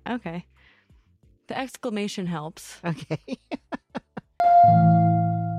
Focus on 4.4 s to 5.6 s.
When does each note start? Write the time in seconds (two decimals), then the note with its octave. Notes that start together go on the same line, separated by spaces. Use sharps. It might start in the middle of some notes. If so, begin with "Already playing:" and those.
Already playing: F5
4.64 A2 E3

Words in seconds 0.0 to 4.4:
Okay. The exclamation helps. Okay.